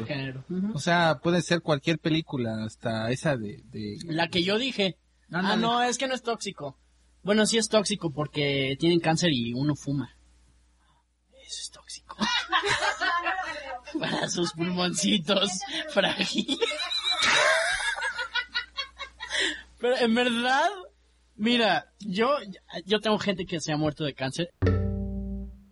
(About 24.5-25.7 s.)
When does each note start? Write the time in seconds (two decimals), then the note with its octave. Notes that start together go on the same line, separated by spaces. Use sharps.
24.62 A#1 F#2 G3 A4